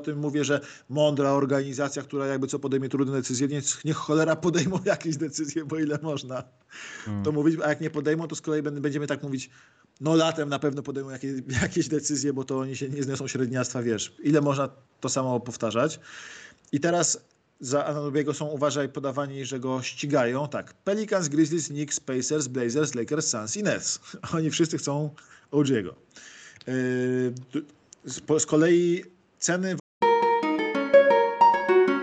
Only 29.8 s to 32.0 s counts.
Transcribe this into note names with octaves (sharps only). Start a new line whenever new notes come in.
A#4
A#4
D#4
A4
C#4
C#5
A#4
A#5
C#5
F#4
C#4